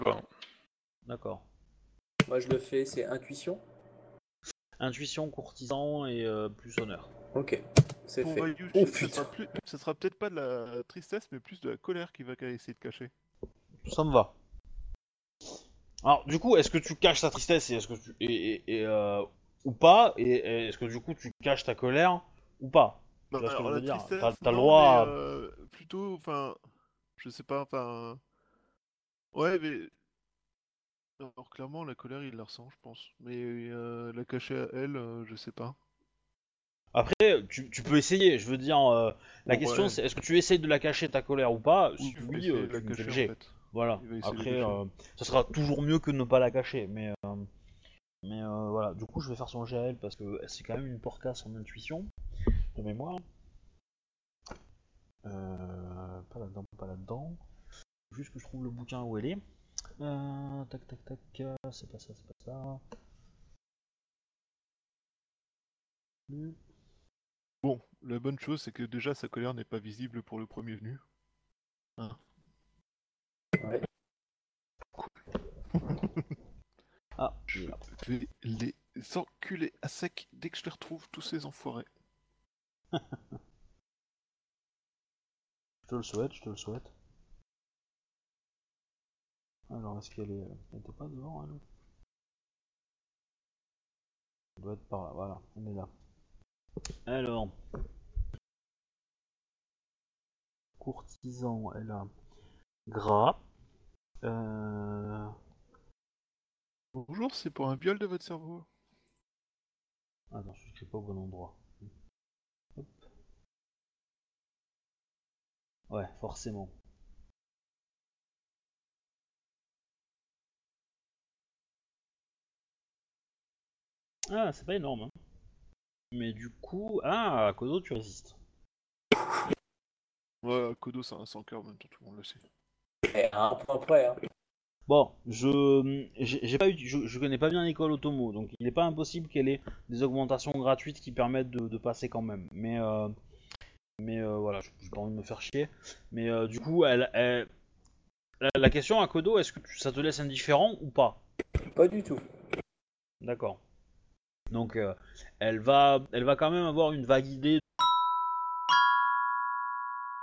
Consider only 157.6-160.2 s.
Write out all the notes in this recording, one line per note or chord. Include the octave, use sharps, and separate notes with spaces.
B5 E6
B5 C#6 F6 G#6